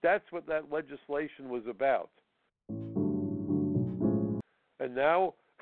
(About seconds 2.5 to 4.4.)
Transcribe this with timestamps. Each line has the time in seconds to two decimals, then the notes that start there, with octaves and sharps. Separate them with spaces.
2.69 A1
2.95 G2 D3 F#3 A3
3.22 A1
3.48 G2 D3 F#3 A3
3.75 B1
4.00 A2 F3 G#3 C#4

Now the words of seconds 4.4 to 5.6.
And now